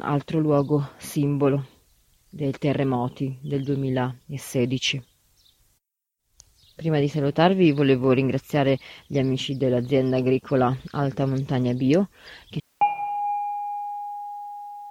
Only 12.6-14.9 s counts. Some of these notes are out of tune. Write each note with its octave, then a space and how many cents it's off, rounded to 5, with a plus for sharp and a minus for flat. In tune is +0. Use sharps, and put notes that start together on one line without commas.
G#5 -20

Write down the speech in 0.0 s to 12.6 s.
altro luogo simbolo dei terremoti del 2016. Prima di salutarvi volevo ringraziare gli amici dell'azienda agricola Alta Montagna Bio che